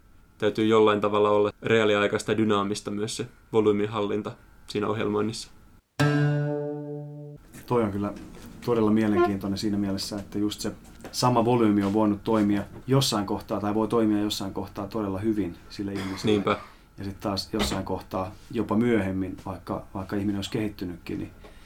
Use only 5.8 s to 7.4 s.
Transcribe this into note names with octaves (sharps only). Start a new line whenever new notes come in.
D3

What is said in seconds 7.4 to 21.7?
Toi on kyllä todella mielenkiintoinen siinä mielessä, että just se sama volyymi on voinut toimia jossain kohtaa tai voi toimia jossain kohtaa todella hyvin sille ihmiselle. Niinpä. Ja sitten taas jossain kohtaa, jopa myöhemmin, vaikka, vaikka ihminen olisi kehittynytkin, niin